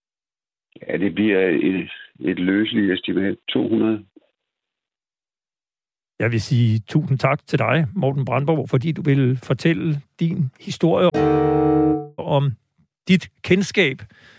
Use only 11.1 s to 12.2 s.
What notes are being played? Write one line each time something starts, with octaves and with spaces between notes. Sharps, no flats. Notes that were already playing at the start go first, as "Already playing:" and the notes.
D#2 D3 D#3 D#4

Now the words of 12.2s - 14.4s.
om dit kendskab